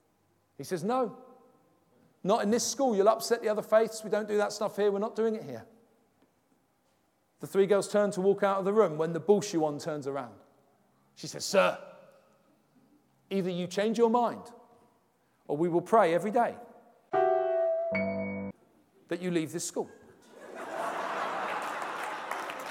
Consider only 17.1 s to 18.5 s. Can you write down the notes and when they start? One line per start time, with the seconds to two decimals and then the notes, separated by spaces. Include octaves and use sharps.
17.13 F#4 G4 E5
17.92 G1 C#7